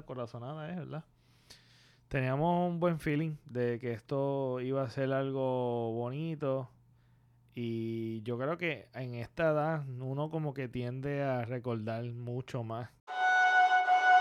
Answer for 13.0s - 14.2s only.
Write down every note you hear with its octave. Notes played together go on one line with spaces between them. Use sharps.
F#5
F#5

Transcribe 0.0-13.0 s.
Corazonada es, ¿verdad? Teníamos un buen feeling de que esto iba a ser algo bonito, y yo creo que en esta edad uno como que tiende a recordar mucho más